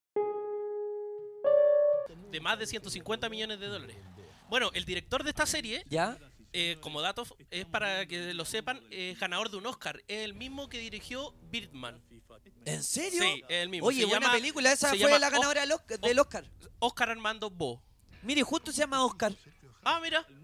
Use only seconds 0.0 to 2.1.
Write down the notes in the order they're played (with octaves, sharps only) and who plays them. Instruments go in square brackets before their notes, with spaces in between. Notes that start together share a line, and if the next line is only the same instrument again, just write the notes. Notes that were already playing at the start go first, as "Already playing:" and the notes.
[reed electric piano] G#4
C#5 D5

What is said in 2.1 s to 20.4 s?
de más de 150 millones de dólares. Bueno, el director de esta serie, ¿Ya? eh, como dato, es para que lo sepan, es ganador de un Oscar. Es el mismo que dirigió Birdman. ¿En serio? Sí, es el mismo. Oye, Se buena llama- película, esa fue la ganadora del Oscar, del Oscar. Oscar Armando Bo. Mire, justo se llama Oscar. Ah, mira,